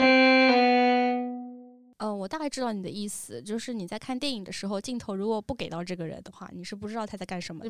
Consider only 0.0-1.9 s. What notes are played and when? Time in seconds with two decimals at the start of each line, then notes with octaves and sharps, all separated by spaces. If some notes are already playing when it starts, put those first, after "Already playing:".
Already playing: C4
0.48 B3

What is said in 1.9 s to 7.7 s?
嗯，我大概知道你的意思，就是你在看电影的时候，镜头如果不给到这个人的话，你是不知道他在干什么的。